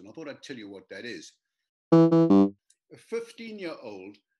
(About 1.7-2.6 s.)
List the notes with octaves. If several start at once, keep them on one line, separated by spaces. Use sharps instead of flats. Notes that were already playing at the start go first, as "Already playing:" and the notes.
E3
E3
G2